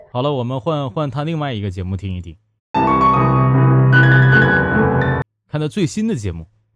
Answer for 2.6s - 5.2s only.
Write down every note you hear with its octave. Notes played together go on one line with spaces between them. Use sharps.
C2 C3 E3 A5
C#6
C#6
C2 C3 E3 D#6
C2 C3 E3
C2 C3 E3 F#6
G#6
A6
G#6
F#1 E2 C3 E3 A3 F#6
G#6
F#1 E2 C3 E3 A3
A6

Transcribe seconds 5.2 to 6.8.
看他最新的节目，